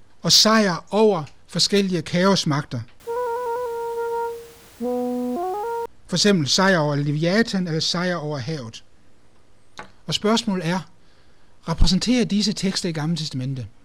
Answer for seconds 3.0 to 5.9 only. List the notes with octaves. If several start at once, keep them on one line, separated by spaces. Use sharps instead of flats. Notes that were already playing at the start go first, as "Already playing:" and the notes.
A#4
B4
A#4
B4
A#4
B4
A#4
A#4
A#4
A#3
B3
F4
F#4
G#4
A#4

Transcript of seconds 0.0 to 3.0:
og sejr over forskellige kaosmagter.